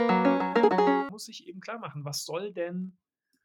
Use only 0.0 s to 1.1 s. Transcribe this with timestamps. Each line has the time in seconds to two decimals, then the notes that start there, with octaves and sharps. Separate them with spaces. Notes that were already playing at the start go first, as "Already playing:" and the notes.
Already playing: A#3 B4
0.09 F#3
0.25 C#4
0.40 F#3
0.55 A#3 A#4
0.63 G#4
0.71 F#3 F#4
0.78 G#4
0.87 C#4